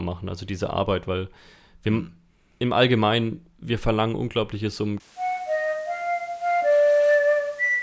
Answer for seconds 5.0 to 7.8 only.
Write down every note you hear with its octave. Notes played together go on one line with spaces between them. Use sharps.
F#5
D#5
F5
F5
D5
B6